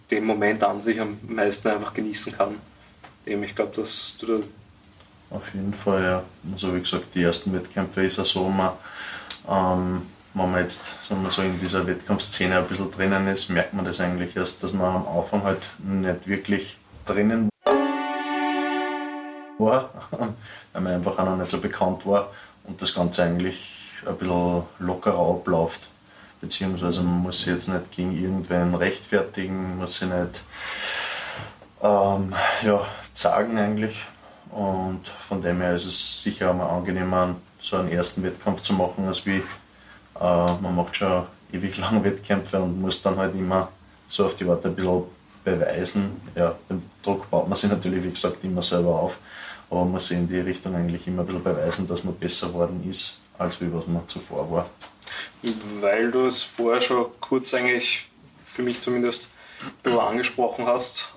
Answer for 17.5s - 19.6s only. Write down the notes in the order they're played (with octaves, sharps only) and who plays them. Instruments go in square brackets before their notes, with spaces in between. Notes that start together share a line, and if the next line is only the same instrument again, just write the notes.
[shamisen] C#4 G#4 D5 [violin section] D4 F#4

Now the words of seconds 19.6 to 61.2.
war, weil man einfach auch noch nicht so bekannt war und das Ganze eigentlich ein bisschen lockerer abläuft. Beziehungsweise man muss sich jetzt nicht gegen irgendwen rechtfertigen, muss sich nicht ähm, ja, sagen eigentlich. Und von dem her ist es sicher einmal angenehmer, so einen ersten Wettkampf zu machen, als wie äh, man macht schon ewig lange Wettkämpfe und muss dann halt immer so auf die Worte ein bisschen beweisen. Ja, den Druck baut man sich natürlich, wie gesagt, immer selber auf, aber man muss in die Richtung eigentlich immer ein bisschen beweisen, dass man besser worden ist, als wie was man zuvor war. Weil du es vorher schon kurz eigentlich, für mich zumindest, du angesprochen hast.